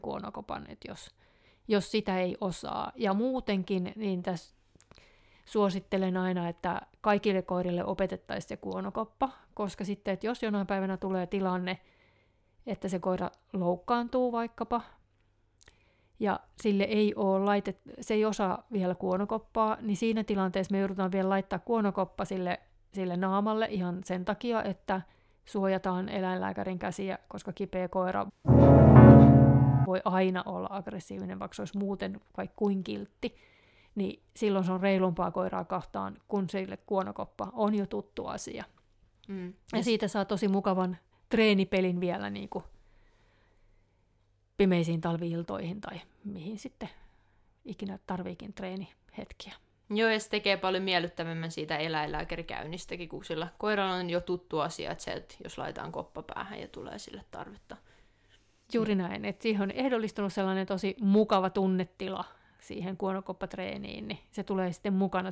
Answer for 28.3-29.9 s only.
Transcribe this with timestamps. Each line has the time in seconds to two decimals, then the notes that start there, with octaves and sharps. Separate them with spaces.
28.48 E2 B2 D#3 A3 C#4
28.63 C#3
28.78 C#3
28.96 B2
29.07 C#3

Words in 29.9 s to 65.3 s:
voi aina olla aggressiivinen, vaikka se olisi muuten vaikka kuin kiltti, niin silloin se on reilumpaa koiraa kahtaan, kun sille kuonokoppa on jo tuttu asia. Mm. Ja siitä saa tosi mukavan treenipelin vielä niin kuin pimeisiin talviiltoihin tai mihin sitten ikinä tarviikin treenihetkiä. Joo, ja se tekee paljon miellyttävämmän siitä eläinlääkärikäynnistäkin, kun sillä koiralla on jo tuttu asia, että se, että jos laitetaan koppa päähän ja tulee sille tarvetta. Juuri näin, että siihen on ehdollistunut sellainen tosi mukava tunnetila siihen kuonokoppatreeniin, niin se tulee sitten mukana